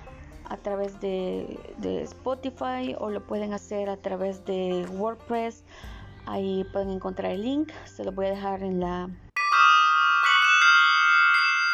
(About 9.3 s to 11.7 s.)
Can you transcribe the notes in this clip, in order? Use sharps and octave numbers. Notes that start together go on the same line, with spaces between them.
D6 B6 D#7
C#6 D#6 F6 G6 B6 E7
C#6 F#6 B6 C#7 F#7
F#6 E7
F6 G6 C7
C7 E7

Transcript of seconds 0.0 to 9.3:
a través de, Spotify o lo pueden hacer a través de WordPress Ahí pueden encontrar el link, se lo voy a dejar en la